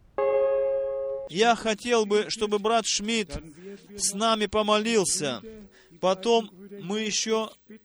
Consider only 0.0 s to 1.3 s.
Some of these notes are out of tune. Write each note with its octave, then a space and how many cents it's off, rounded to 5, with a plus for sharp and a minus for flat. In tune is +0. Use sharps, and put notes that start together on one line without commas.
G#4 +0 C#5 -35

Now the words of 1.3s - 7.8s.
Я хотел бы, чтобы брат Шмидт с нами помолился. Потом мы еще